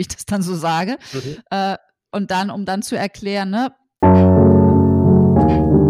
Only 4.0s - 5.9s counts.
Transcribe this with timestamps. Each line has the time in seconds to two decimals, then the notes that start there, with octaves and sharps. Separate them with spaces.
4.03 F#2 A5
4.36 C#3 F#3 A3
4.70 F#2
5.03 C#3 F#3 A3
5.36 D#2 G#5
5.71 D3 G3